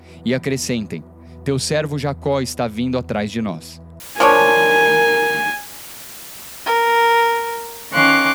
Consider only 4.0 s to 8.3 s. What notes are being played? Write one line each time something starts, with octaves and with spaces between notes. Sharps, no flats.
F3 D4 A#4 C#5 G#5
A#4
D#3 C#4 F5 C6 D6 F#6